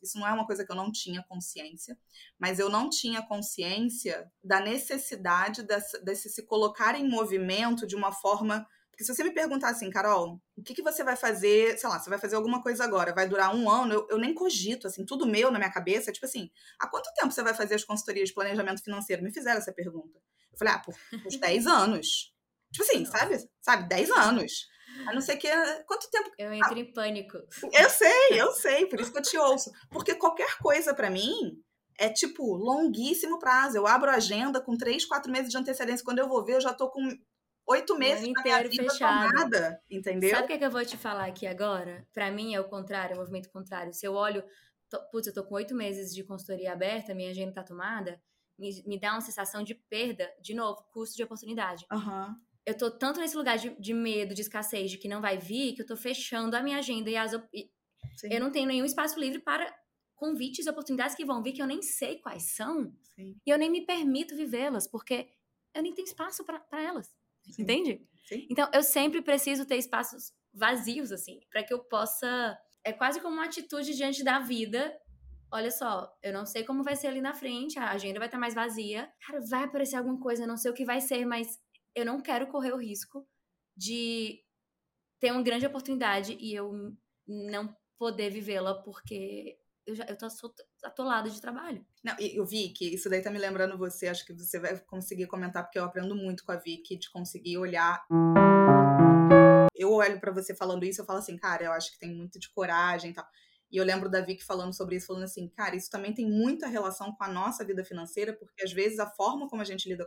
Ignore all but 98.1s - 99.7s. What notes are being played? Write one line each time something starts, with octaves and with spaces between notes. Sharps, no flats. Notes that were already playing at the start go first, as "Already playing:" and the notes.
Already playing: E3
G3
C#3
E3
E3 C#5